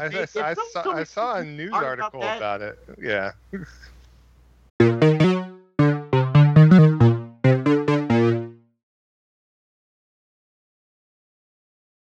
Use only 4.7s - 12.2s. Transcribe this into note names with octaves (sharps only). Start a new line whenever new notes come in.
A#2
D#3
D#3
F#3
D3
C3
D3
D#3
F#3
D#3
A#2
C3
D3
D3
A#2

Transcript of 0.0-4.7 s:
I, I, I, saw, I saw a news article that, about it. Yeah.